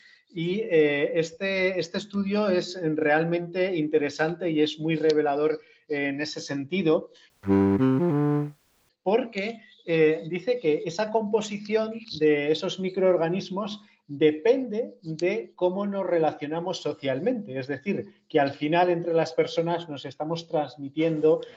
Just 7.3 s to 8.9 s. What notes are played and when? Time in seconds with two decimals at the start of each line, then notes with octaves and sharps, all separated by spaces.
7.46 G2
7.78 C3
7.99 F3
8.10 D3